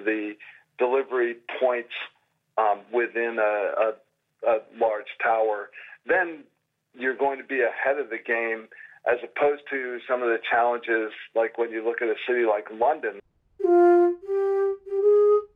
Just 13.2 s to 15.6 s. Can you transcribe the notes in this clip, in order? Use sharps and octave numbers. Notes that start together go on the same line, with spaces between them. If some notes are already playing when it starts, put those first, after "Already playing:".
G4
F4
G4
G4
G#4